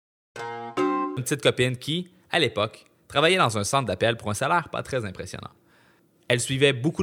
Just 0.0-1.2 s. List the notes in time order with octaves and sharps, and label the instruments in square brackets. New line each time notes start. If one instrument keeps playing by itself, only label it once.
[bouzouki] A#2 A#3
[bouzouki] G3 C4 C5 [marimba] D4 F#4